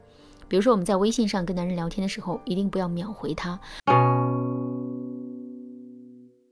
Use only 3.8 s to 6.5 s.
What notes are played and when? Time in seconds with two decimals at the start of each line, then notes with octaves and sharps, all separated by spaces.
3.87 B2 C#4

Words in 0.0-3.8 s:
比如说，我们在微信上跟男人聊天的时候，一定不要秒回他，